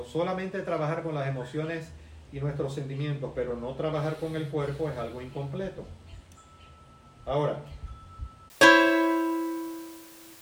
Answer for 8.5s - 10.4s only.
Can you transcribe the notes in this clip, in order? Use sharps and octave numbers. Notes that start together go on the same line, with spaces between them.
E4 C5 C#5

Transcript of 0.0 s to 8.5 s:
solamente trabajar con las emociones y nuestros sentimientos, pero no trabajar con el cuerpo es algo incompleto. Ahora,